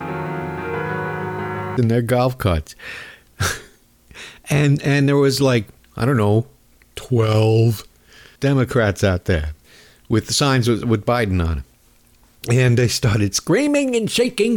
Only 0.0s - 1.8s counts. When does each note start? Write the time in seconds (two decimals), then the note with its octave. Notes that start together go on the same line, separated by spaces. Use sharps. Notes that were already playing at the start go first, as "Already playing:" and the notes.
Already playing: F2 D#3 F3 G#4
0.08 F#3
0.25 F2
0.41 F2
0.58 D#3
0.65 A#4
0.73 G#2 B4
0.90 F#3
1.06 G#2
1.21 F#3
1.38 G#2
1.55 F#3